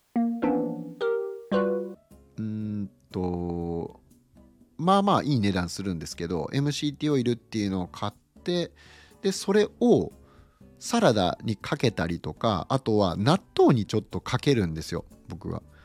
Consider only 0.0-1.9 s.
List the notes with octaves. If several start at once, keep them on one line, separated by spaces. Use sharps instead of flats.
A#3
E3 F3 A#3 B3 C#4 D4
G4 A#4
G3 F4 F#4 B4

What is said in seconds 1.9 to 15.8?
うんと まあまあいい値段するんですけど MCT オイルっていうのを買って でそれをサラダにかけたりとかあとは納豆にちょっとかけるんですよ僕は。